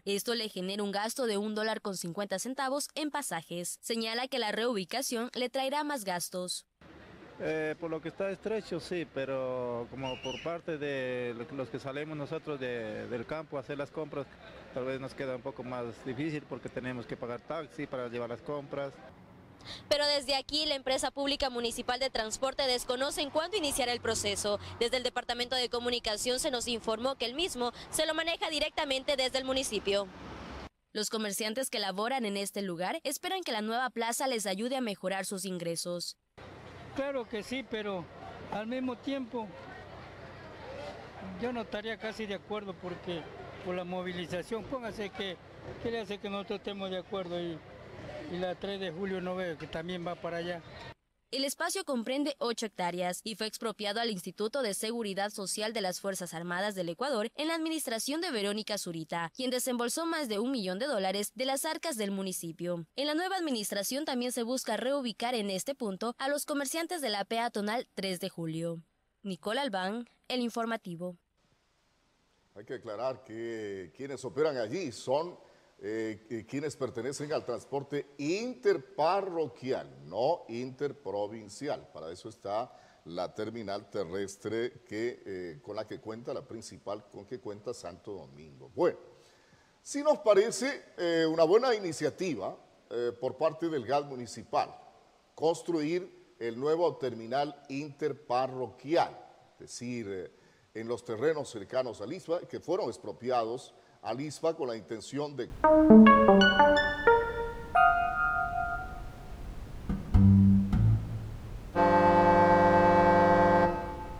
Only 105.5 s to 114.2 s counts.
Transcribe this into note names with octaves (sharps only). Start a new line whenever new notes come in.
D#4
A3
C#5
G3
F#6
D4
A6
A#4
F5 F#5 D#6 F6
F#3
G2
A1
G2 F3